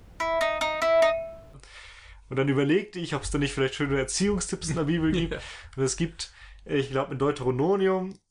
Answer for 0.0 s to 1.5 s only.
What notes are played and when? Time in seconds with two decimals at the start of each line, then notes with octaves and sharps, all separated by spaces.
0.20 E4
0.41 D#4
0.61 D#4
0.82 E4
1.02 D#4